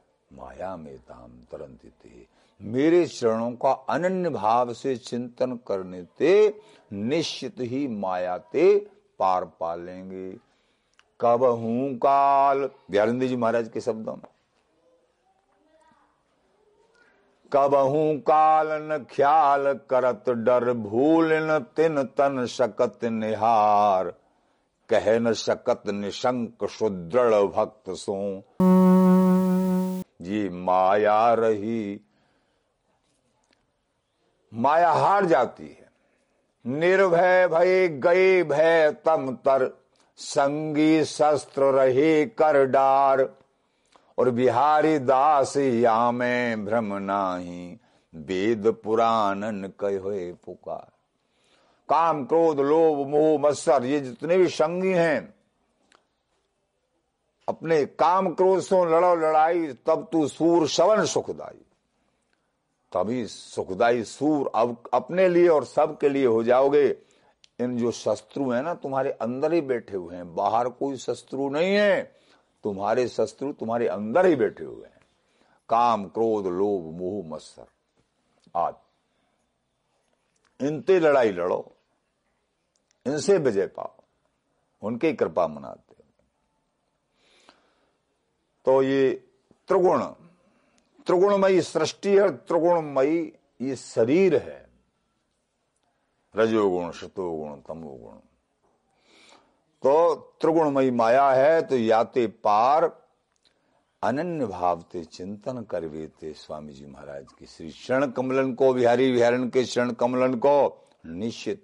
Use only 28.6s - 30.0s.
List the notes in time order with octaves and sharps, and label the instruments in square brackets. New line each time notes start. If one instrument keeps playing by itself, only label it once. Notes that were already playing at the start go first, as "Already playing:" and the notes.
Already playing: [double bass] F#3